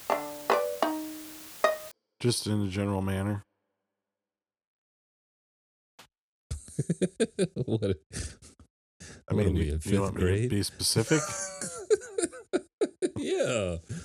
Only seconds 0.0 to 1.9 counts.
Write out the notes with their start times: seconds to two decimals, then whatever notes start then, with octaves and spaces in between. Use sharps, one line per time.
0.10 D3 D4
0.50 B4 C5 D5
0.82 D#4
1.64 D#5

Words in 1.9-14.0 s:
Just in a general manner. what I mean, you, you want grade? me to be specific? yeah.